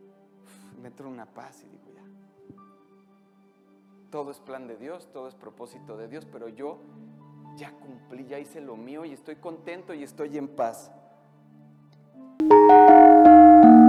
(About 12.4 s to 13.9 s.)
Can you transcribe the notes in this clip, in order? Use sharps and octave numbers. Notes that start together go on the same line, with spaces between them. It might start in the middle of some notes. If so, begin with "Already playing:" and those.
Already playing: D#4
G#4 A#5
F#5
D#4 F5
D#4 F5
A#3 F#5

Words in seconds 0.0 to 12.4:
me entro una paz y digo, ya, todo es plan de Dios, todo es propósito de Dios, pero yo ya cumplí, ya hice lo mío y estoy contento y estoy en paz.